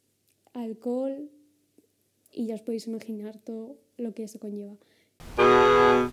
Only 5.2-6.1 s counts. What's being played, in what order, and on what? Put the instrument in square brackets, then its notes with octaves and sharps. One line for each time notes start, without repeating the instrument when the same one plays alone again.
[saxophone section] B2 G#4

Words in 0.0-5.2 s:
alcohol y ya os podéis imaginar todo lo que eso conlleva.